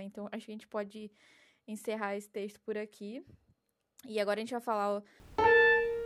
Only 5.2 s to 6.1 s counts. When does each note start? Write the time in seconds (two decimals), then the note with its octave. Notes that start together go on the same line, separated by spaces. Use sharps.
5.38 A4
5.43 A#4 A5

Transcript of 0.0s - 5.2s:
Então acho que a gente pode encerrar esse texto por aqui. E agora a gente vai falar